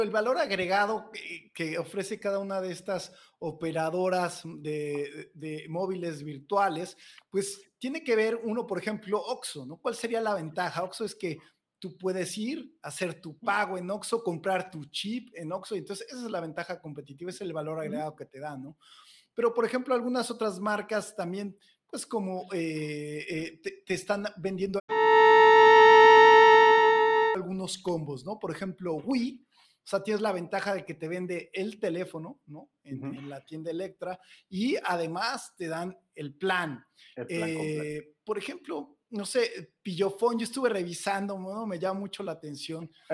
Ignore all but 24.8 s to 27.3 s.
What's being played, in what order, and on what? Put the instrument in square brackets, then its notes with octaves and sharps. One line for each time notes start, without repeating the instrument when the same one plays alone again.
[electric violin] A4 A#5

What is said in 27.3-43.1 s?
algunos combos, ¿no? Por ejemplo, Wii, o sea, tienes la ventaja de que te vende el teléfono, ¿no? En, la tienda Electra y además te dan el plan. Eh, por ejemplo, no sé, Pillofón, yo estuve revisando, ¿no? me llama mucho la atención